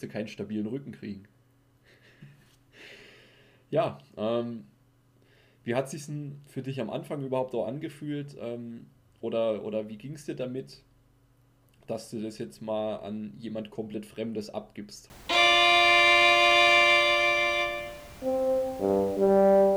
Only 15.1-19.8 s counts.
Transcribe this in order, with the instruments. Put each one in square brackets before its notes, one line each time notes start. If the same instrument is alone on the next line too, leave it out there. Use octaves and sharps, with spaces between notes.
[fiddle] F4 D5
[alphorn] C4
G2
G3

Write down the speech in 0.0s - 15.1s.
du keinen stabilen Rücken kriegen. ja, ähm, wie hat sich denn für dich am Anfang überhaupt auch angefühlt? Ähm, oder, oder wie ging es dir damit, dass du das jetzt mal an jemand komplett Fremdes abgibst.